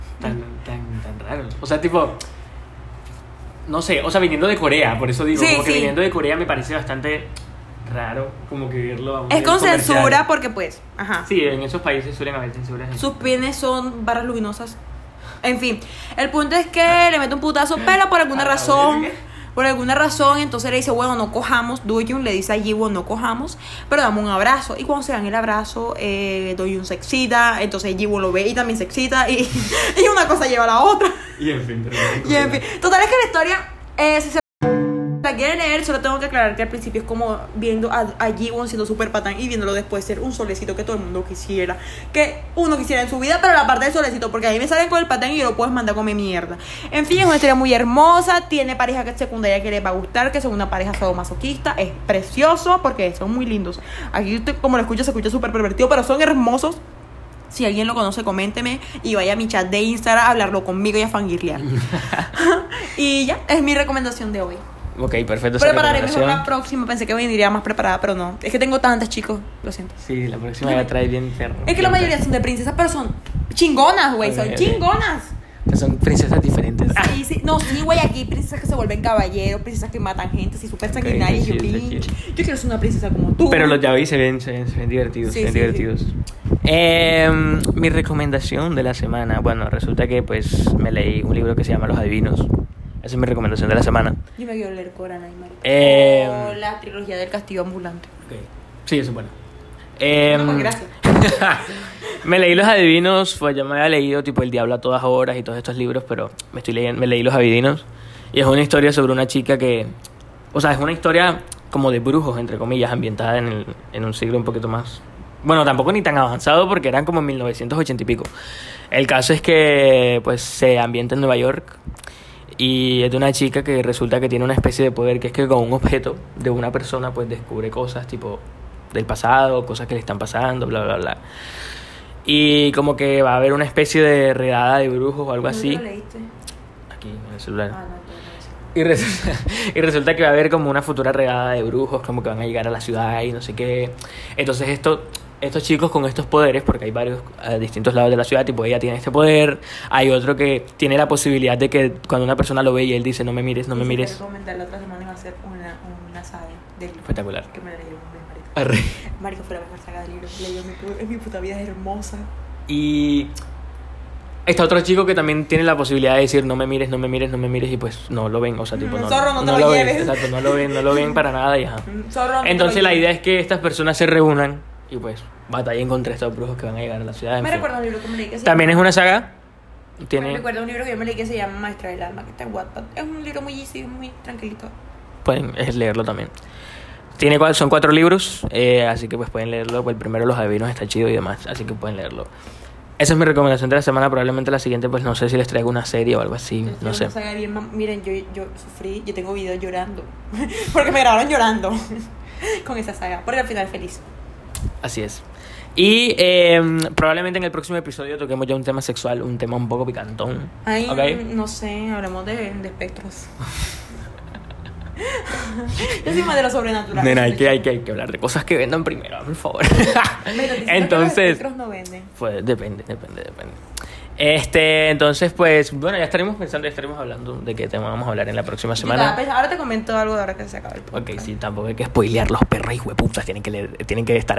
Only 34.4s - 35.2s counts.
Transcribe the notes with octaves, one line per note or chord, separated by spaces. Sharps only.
D3 A3 B4 F#5